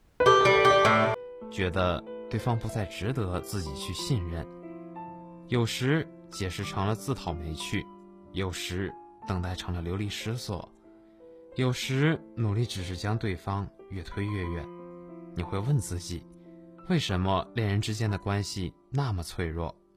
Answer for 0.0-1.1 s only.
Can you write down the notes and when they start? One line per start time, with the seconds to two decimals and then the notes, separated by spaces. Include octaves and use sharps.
0.20 B4
0.26 G4 A4
0.41 A4
0.45 G3
0.56 D5
0.65 G4
0.70 D5
0.85 A2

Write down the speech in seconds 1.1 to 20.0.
觉得对方不再值得自己去信任。有时解释成了自讨没趣，有时等待成了流离失所，有时努力只是将对方越推越远。你会问自己，为什么恋人之间的关系那么脆弱，